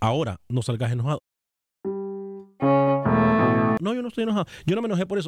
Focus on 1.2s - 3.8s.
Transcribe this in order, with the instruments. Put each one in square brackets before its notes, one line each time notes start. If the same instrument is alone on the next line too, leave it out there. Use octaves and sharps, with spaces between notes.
[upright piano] G3
[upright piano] C#3 [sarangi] C#4
[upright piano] E1 [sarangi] A3
[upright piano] A1 B2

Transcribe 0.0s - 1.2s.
Ahora, no salgas enojado.